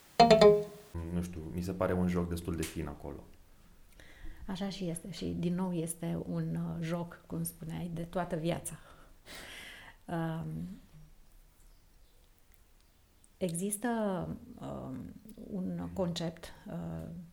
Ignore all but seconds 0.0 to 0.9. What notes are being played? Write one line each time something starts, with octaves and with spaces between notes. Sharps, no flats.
A#3
A3
G#3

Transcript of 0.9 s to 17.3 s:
nu știu, mi se pare un joc destul de fin acolo. Așa și este. Și din nou este un uh, joc, cum spuneai, de toată viața. Um, există um, un concept uh,